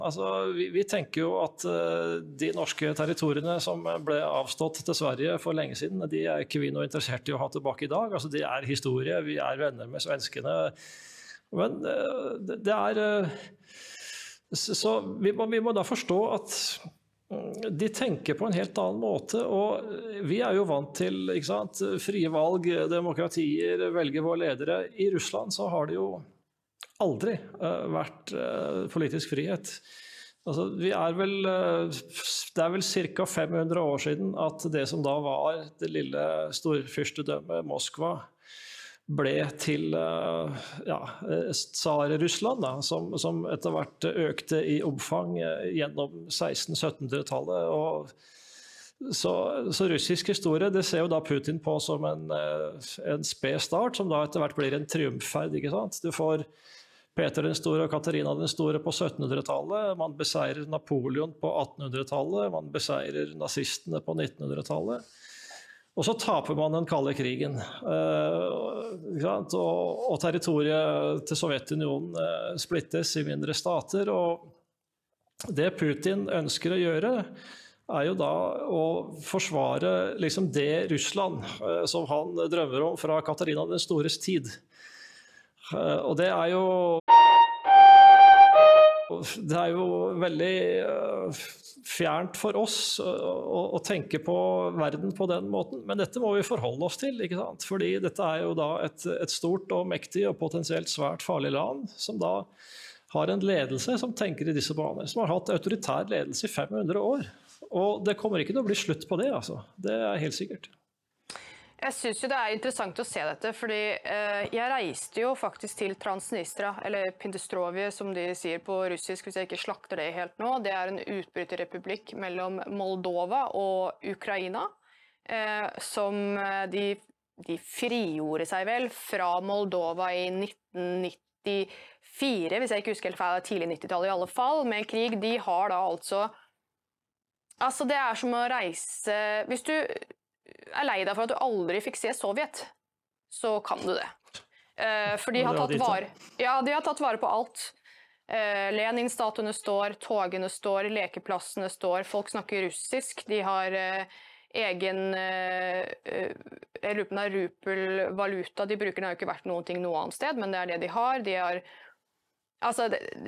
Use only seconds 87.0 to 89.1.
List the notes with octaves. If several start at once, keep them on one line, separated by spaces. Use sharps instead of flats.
A#5
G5
D#5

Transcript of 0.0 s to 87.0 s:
Altså, vi, vi, tenker jo at eh, de norske territoriene som ble avstått til Sverige for lenge siden, de er ikke vi noe interessert i å ha tilbake i dag. Altså, de er historie, vi er venner med svenskene. Men det er så vi må, vi må, da forstå at de tenker på en helt annen måte. Og vi er jo vant til sant, frie valg, demokratier, velge våre ledere. I Russland så har det jo aldri uh, vært uh, politisk frihet. Altså, vi er vel, uh, det er vel ca. 500 år siden at det som da var det lille storfyrstedømmet Moskva, ble til uh, ja, Tsar-Russland, som, som, etter hvert økte i omfang eh, gjennom 1600-1700-tallet. Så, så, russisk historie det ser jo da Putin på som en, eh, en sped start, som da etter hvert blir en triumfferd. ikke sant? Du får Peter den store og Katarina den store på 1700-tallet. Man beseirer Napoleon på 1800-tallet. Man beseirer nazistene på 1900-tallet. Og så taper man den kalde krigen. Eh, og, territoriet til Sovjetunionen eh, splittes i mindre stater. Og det Putin ønsker å gjøre, er jo da å forsvare liksom det Russland eh, som han drømmer om fra Katarina den stores tid. Og det er jo,